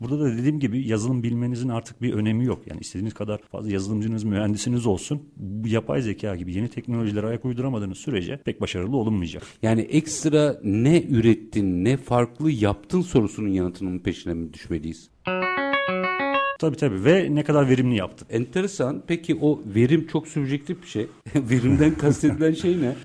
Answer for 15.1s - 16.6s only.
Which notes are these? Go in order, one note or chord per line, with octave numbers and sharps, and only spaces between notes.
F#3
F#4
C#4
C#5
F#3
F#4
C#4
C#5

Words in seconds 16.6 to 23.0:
Tabii tabii ve ne kadar verimli yaptın. Enteresan. Peki o verim çok subjektif bir şey. Verimden kastedilen şey ne?